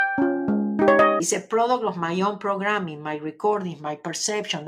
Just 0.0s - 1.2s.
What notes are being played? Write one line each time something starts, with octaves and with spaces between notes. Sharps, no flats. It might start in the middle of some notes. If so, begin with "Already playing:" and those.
Already playing: G5
C#4 F4
G#3
D#4 G4
C#5
D#5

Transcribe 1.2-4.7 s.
It's a product of my own programming, my recording, my perception.